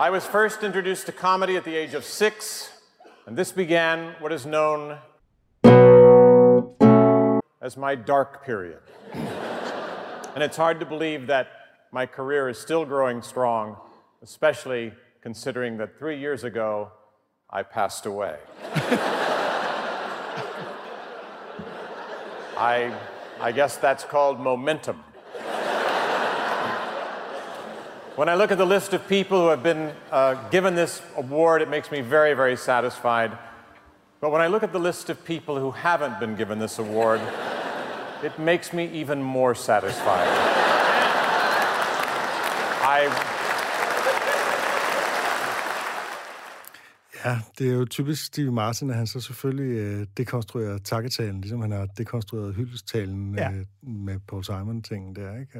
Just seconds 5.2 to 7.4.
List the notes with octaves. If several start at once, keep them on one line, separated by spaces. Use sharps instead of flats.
B2 F#3 B3
B2 A3 C#4